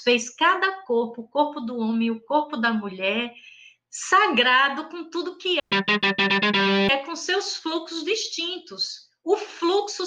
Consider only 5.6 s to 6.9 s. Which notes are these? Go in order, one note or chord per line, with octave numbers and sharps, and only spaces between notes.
G3
G#3
G3
G3
G3
G#3
G3